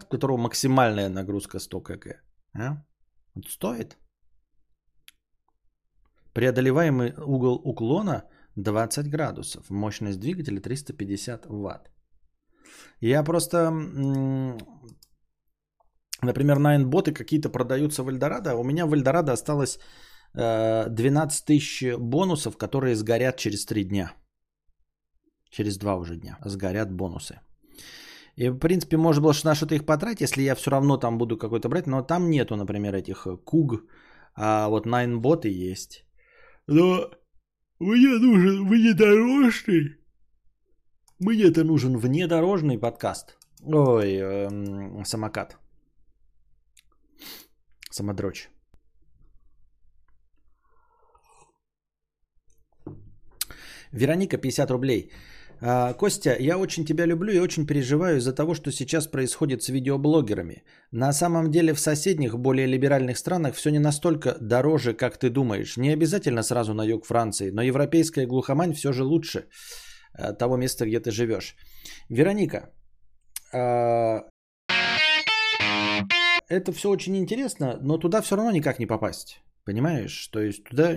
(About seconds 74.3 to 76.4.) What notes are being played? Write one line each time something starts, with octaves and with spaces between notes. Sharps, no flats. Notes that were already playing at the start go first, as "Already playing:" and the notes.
F#3 A#3
D#4
A4
G#2
F4